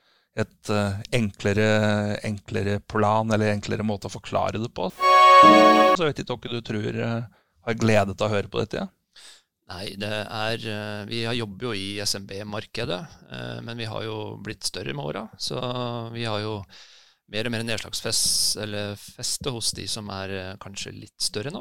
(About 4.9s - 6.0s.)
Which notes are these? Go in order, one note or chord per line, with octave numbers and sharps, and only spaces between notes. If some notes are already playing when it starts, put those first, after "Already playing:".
F#4 C#5 D#5 C#6
A3 D#4